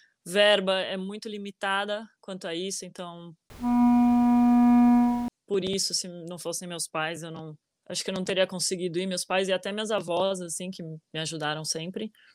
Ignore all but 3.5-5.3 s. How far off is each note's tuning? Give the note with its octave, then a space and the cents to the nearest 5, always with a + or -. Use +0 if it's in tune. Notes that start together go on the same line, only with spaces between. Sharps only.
B3 -35